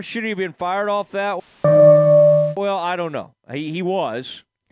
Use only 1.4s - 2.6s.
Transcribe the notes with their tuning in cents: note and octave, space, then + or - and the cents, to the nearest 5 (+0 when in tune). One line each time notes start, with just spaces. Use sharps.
D#3 -30 D5 +10 C#6 +0